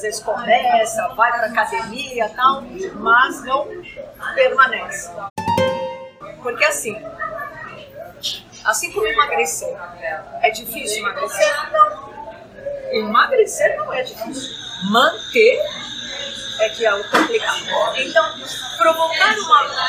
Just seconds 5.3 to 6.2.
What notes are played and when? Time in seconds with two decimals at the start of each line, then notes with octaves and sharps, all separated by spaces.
5.38 A5
5.48 A#5
5.58 C5
5.67 A#5